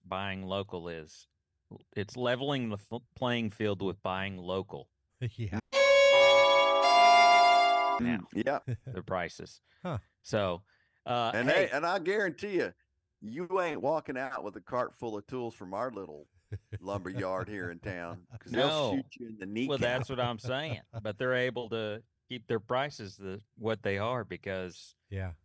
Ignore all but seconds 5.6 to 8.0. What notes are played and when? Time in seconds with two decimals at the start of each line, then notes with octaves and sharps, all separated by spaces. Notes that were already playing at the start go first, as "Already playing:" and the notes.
5.73 C5 C#5
6.12 C#4 E4 G4
6.82 F5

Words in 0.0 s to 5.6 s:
Buying local is it's leveling the f- playing field with buying local yeah.